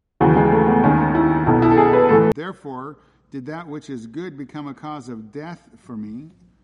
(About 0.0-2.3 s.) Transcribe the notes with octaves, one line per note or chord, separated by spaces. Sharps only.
D#2 C#3 E3 F#3
G#3
A3
B3
D#2 D#3 C#4
E4
B1 B2 E4
E4
A4
G#4
B4
A2 E3 A4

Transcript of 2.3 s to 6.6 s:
Therefore, did that which is good become a cause of death for me?